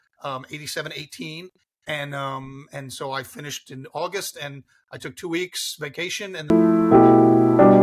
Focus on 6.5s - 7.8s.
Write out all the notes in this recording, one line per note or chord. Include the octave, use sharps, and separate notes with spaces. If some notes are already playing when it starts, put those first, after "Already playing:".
Already playing: F3 A3 E4
B2 A3 E4 G4
B2 G3 D4